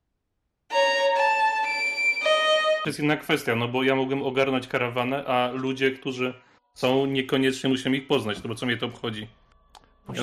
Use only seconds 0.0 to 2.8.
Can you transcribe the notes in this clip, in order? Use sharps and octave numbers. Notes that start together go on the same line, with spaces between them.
C#5 A#5
A5
D7
D#5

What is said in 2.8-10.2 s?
jest inna kwestia, no bo ja mogłem ogarnąć karawanę, a ludzie, którzy są, niekoniecznie musiałem ich poznać, no bo co mnie to obchodzi? Ja